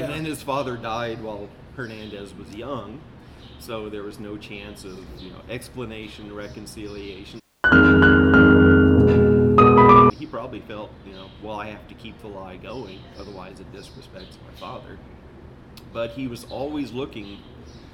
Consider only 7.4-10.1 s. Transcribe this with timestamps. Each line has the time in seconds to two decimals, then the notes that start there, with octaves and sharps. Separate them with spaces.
7.64 F#6
7.72 F2 D#3 G#3 F6
8.02 F#6
8.34 F2 D#3 G#3 F6
8.96 B2 G#3
9.57 B2 G#3 D#6
9.78 B5
9.89 D6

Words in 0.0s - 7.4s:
Yeah. then his father died while Hernandez was young. So there was no chance of you know explanation, reconciliation.